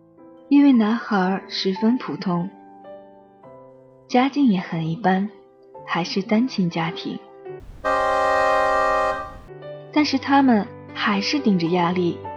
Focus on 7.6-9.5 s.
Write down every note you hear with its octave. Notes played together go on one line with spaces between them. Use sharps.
C#4 G4 C5 D#5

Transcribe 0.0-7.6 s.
因为男孩十分普通，家境也很一般，还是单亲家庭。